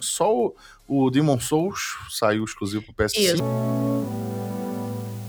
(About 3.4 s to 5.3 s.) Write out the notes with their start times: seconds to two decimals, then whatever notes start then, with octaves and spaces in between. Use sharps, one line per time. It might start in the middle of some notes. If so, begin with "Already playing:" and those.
Already playing: B2 A3 C#4
4.09 A2 G3 B3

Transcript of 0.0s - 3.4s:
que só o, o Demon Souls saiu exclusivo pro PS5